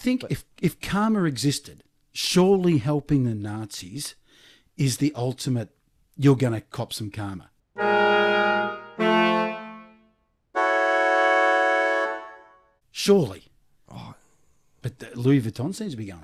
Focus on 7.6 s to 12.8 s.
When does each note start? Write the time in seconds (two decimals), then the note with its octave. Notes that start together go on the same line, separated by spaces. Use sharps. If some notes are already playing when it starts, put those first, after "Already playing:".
7.78 A#2 G3 G#3 G#4 A#4
8.99 F3 A3
10.56 E4 F#4 A4 C#5 F#5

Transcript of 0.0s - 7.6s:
think if if karma existed, surely helping the Nazis is the ultimate you're going to cop some karma.